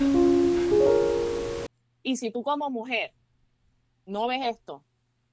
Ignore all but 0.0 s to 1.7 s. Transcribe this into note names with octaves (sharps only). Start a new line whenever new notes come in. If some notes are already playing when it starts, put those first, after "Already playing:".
Already playing: C#4
F4
G#4
C#5
A#4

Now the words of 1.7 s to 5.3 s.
Y si tú como mujer no ves esto,